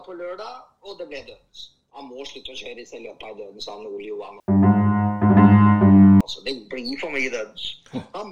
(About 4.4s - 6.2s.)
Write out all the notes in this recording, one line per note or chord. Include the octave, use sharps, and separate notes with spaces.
G2
G#2
G#2
G2
G#2
G2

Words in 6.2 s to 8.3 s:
også. Det blir for mye dødens. Han